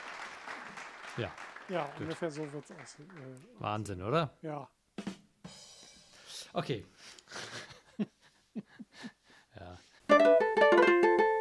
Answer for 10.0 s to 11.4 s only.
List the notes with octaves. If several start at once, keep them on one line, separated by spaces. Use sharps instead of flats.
D4 D5
E5
B4
A4
A4 D5
F4
B4
F4 C5
A4
A4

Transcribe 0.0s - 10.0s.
Ja. Ja, Gut. ungefähr so wird es aussehen. Äh, Wahnsinn, oder? Ja. Okay. ja,